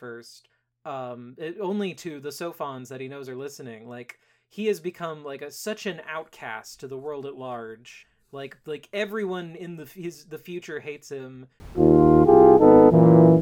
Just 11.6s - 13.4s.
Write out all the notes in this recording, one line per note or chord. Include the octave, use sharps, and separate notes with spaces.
D#2 F4
C2 F4 G4 G#4
G#1 B3 D#4 A4
F#2 A#2 E3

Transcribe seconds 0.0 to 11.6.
first, um, it, only to the Sophons that he knows are listening. Like he has become like a, such an outcast to the world at large. Like like everyone in the his the future hates him.